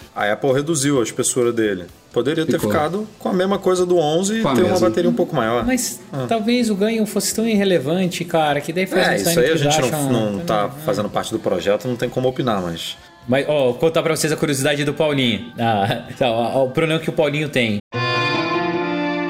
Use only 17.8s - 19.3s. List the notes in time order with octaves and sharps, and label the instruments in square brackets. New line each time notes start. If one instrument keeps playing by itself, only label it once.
[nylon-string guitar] B2 B3 [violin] F4
[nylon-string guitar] D3 D4
E3 E4
F3 F4
[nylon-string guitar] F3 F4 [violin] D4